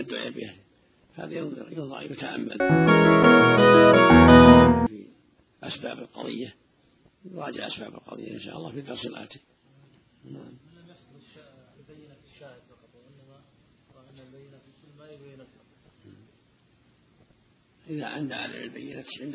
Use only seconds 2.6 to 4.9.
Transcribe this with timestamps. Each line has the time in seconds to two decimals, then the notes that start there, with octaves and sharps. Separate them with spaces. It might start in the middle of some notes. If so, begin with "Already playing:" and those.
Already playing: C#4 F#4
2.69 E3
2.87 G#3 A#4 C#5
3.05 E4
3.22 B3 A#4 C#5
3.39 B2
3.57 G#3 B4 D#5
3.74 E4
3.92 F#3 A#4 C#5
4.09 E2
4.27 B2 B4 D#5
4.45 A#3
4.62 A#3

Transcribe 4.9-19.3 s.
في أسباب القضية يراجع أسباب القضية إن شاء الله في الدرس الآتي. نعم. البينة في الشاهد فقط وإنما أن البينة في كل ما يبين إذا عند عدم البينة عند